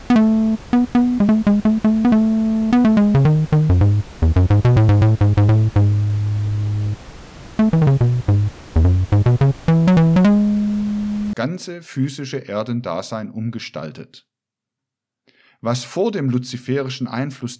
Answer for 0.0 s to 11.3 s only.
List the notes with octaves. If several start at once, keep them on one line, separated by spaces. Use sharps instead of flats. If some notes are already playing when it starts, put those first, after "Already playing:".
B3
A3
B3
B3
G#3
A3
G#3
A3
A3
B3
A3
B3
A3
G#3
C#3
D#3
D#3
F#2
G#2
E2
F#2
G#2
B2
A2
G#2
A2
G#2
G#2
A2
G#2
A3
E3
D#3
C#3
B2
G#2
E2
F#2
G#2
B2
C#3
E3
F#3
E3
F#3
G#3